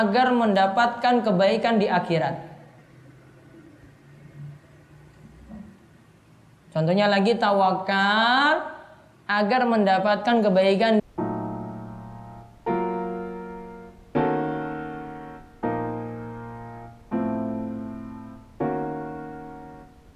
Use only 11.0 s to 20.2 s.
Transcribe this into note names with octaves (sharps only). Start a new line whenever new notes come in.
A#2 F#3 A3 D#4
F#3 A#3 F4 A#4
D#3 A#3 C#4 F#4 A4
A#2 F3 A#3 D#4
A2 F3 A3 C4
D#3 A#3 C#4 F#4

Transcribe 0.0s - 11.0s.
agar mendapatkan kebaikan di akhirat. Contohnya lagi tawakal agar mendapatkan kebaikan